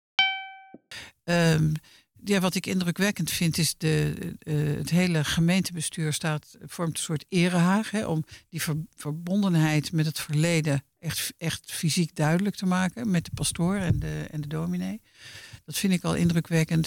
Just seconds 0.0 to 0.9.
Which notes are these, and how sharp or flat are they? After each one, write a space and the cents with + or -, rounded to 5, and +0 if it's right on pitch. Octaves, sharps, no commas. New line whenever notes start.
G5 -30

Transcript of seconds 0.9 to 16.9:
Um, ja, wat ik indrukwekkend vind is de, uh, het hele gemeentebestuur staat, vormt een soort erehaag hè, om die ver, verbondenheid met het verleden echt, echt fysiek duidelijk te maken met de pastoor en de, en de dominee. Dat vind ik al indrukwekkend.